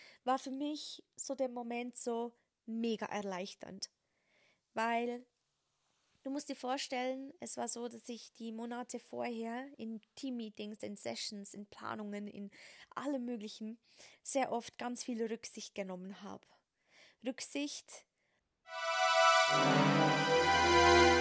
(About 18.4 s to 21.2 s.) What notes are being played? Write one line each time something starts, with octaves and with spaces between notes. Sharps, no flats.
E5 F#5 B5 D6 E6 F#6
D3 D#3 G3 C4 C#4 D#4
B4 G5 B5
E2 F4 B4 G5 B5 C7